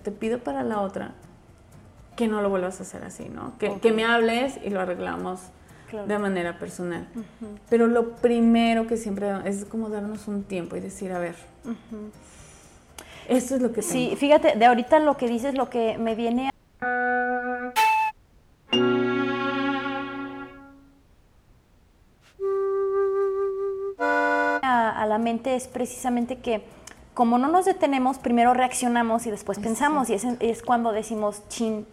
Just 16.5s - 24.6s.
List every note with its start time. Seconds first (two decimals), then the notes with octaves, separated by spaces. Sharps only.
16.82 B3
17.77 A5
18.73 B2 C#4 F7
22.40 G4
24.00 D4 B4 F5